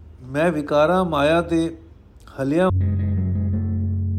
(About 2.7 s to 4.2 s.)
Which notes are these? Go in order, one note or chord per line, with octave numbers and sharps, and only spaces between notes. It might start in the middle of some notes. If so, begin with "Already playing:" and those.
Already playing: F#2 C#3
G#3
G#3
F#3
G#3
A3